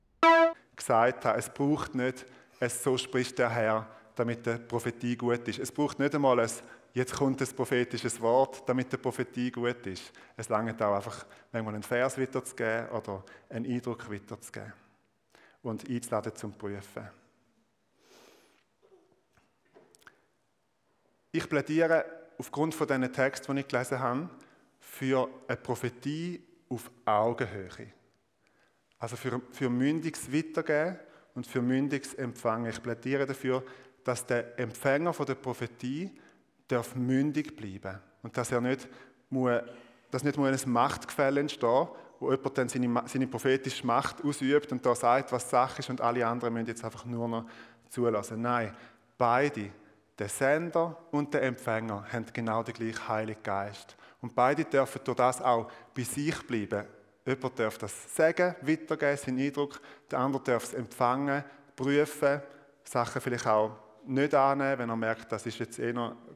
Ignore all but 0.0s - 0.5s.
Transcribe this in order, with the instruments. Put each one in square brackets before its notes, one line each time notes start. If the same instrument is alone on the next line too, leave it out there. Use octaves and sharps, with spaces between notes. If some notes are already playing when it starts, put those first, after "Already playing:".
[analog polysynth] E4